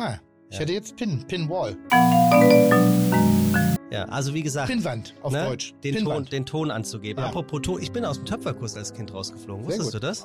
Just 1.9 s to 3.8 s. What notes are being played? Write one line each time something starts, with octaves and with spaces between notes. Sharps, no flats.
A#2 F3 B3 F#5
F5
B2 G#3 B3 D4 D5
B4
D5
B2 F#3 D4
F#2 D#3 G#3
D3 F3